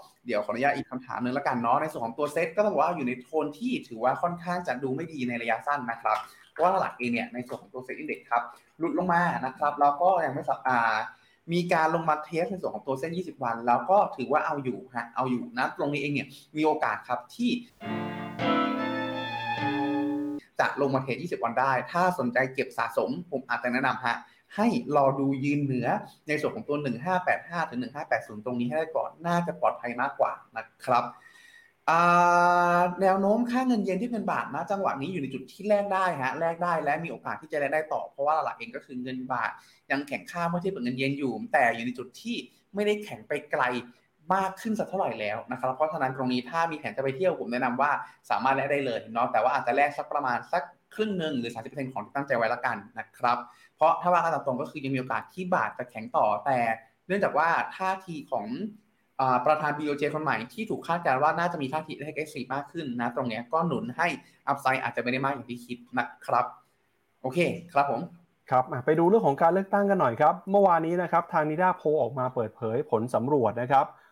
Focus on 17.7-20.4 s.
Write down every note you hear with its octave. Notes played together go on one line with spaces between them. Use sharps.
A2 D3 F3 F5
E3 A3 C4 D4 E4 B4 F5
A#2 D#4 A5
G#5 A5
C#3 D4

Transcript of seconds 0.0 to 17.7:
เดี๋ยวขออนุญาตอีกคำถามหนึ่งละกันเนาะในส่วนของตัวเซ็ตก็ต้องบอกว่าอยู่ในโทนที่ถือว่าค่อนข้างจะดูไม่ดีในระยะสั้นนะครับ ว่าหลักเองเนี่ยในส่วนของตัว SET Index ครับ หลุดลงมานะครับแล้วก็ยังไม่สับอ่า มีการลงมา test ในส่วนของตัวเส้น 20 วัน แล้วก็ถือว่าเอาอยู่ฮะเอาอยู่นะตรงนี้เองเนี่ยมีโอกาสครับที่